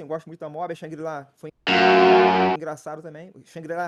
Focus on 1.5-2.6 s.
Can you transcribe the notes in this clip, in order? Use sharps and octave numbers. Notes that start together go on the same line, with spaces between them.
F#2 A3 F4 F#4